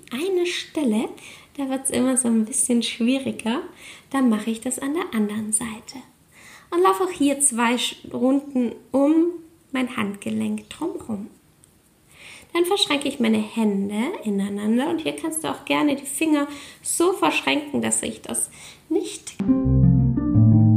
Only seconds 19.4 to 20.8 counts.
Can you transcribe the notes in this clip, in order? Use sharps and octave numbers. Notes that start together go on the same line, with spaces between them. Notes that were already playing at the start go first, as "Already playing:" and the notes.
Already playing: G3
C4
C2
F3
A#3
D4
A2
D#3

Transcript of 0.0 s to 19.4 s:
eine Stelle, da wird es immer so ein bisschen schwieriger, dann mache ich das an der anderen Seite. Und laufe auch hier zwei Runden um mein Handgelenk drumherum. Dann verschränke ich meine Hände ineinander und hier kannst du auch gerne die Finger so verschränken, dass sich das nicht